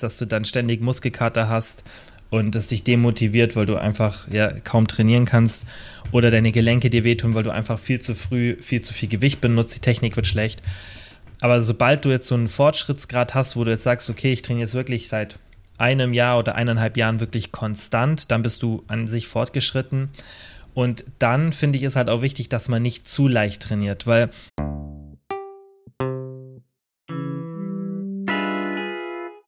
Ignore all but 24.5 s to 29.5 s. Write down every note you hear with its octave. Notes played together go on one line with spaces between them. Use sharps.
D2
G4
C3
C#3 E3
G3
D4 D#4 F4 G#4 B4 E5
G#4